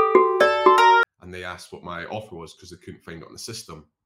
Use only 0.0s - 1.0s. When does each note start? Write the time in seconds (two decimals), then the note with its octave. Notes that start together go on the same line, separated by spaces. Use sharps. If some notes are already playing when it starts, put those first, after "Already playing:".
Already playing: G4 A4
0.15 F#4
0.40 A4 D5
0.66 F#4
0.78 A#4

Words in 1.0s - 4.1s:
and they asked what my offer was because they couldn't find it on the system.